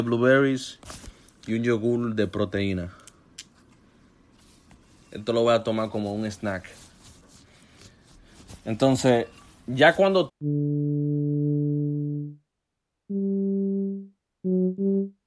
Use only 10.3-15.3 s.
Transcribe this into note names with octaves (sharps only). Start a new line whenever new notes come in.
D3
G3
F#3
G3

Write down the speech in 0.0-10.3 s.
blueberries y un yogur de proteína. Esto lo voy a tomar como un snack. Entonces, ya cuando